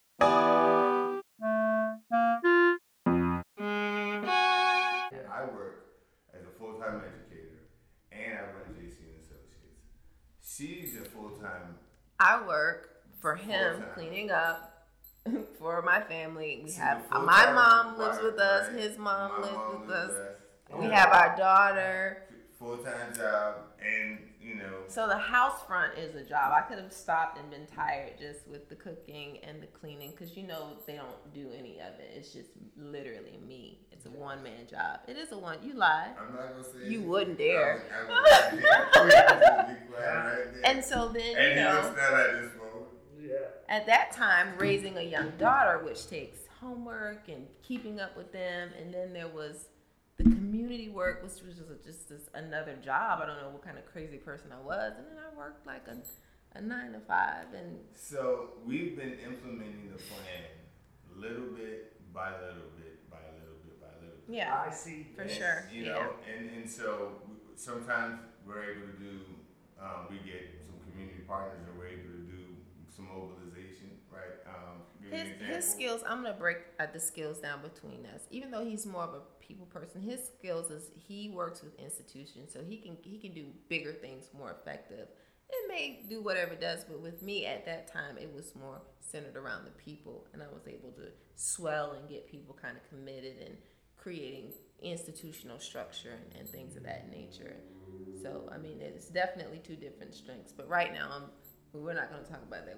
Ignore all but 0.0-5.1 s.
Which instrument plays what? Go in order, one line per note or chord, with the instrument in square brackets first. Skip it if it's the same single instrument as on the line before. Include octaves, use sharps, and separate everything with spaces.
[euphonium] E3 [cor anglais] B3 [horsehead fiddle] G4 [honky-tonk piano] D5 G#5 D#6
[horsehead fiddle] G4
[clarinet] A3
A#3
F4
[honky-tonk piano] F2
[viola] G#3
F#4 G#5